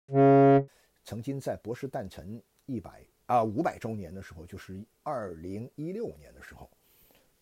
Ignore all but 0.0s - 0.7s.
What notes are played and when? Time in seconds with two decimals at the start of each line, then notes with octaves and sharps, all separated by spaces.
0.11 C#3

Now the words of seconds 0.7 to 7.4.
曾经在博斯诞辰一百啊五百周年的时候，就是二零一六年的时候，